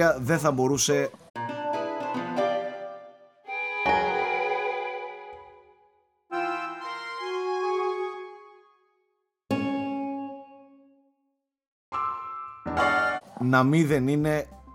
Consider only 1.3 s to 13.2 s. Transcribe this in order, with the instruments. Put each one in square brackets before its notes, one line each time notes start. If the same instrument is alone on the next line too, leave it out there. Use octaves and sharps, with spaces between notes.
[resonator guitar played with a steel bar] A#2
D4
E4 G#4 B4
D4 C5
F3 B3
G4 D5 F5 G5
[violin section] G#4 B4 [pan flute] G5
[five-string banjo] F#3 A#4 [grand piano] G#5
[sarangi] E3 [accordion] F4 G5 E6
[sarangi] A#4 [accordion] C6
[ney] F#4 [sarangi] G#5
[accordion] G#4 C#6
[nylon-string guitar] C#4
[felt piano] C6 D6 E6
E2 D4
[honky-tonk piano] D5 D#5 F#5 [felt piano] G#5 C#6 C7 [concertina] F6